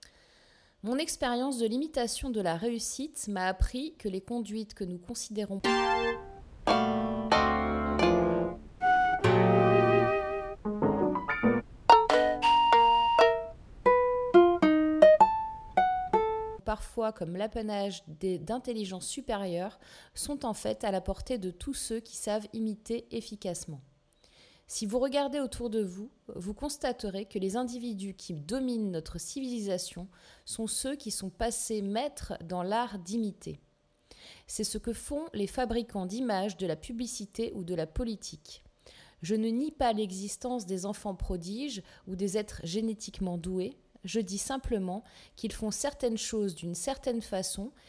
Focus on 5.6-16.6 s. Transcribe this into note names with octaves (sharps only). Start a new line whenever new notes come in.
A#3 G4 F5 G5 A5 C6
A#2 G3 A3 F#4 F5
D2 C4 F4 F#4 A4 D5 D#5
A#2 E3 F3 G#3 F4 D5
F#5
A#2 F#3 A3 G4 D#5
G#3
G#1 G#3 C#4 A4 A#5
F#3 D4
B5
D#6 F6 A6 C#7 D7
A#2 G#3 A#3 B3
A4 A#5
D3 B3 D#5
A#5
A#3
A#4 E5
B4
F4
D#4
D#5
A5
F#5
A4